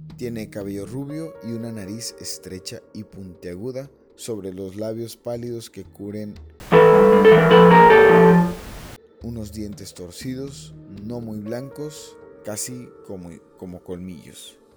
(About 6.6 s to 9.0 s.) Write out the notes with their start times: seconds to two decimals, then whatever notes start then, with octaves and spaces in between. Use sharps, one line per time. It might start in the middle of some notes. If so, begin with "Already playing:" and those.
6.73 E3 A4 B4
6.92 G2
7.12 G2
7.25 A4
7.31 E3
7.38 A#4
7.51 F3 A4 B4
7.70 A#2 G#4 A#4
7.90 A#2 G4 A4
8.09 F3